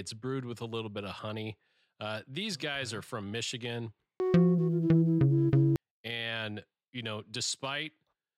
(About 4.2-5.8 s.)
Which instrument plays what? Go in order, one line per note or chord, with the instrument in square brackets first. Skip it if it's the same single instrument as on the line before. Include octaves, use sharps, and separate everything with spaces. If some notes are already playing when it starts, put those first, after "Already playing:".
Already playing: [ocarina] F#4
[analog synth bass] F3
[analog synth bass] E3 [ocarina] F#4
[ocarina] F4
E4
[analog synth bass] E3
[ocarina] E4
[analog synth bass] C#3
[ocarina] E4
[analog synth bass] C#3 [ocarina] E4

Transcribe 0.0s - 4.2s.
It's brewed with a little bit of honey. Uh, these guys are from Michigan,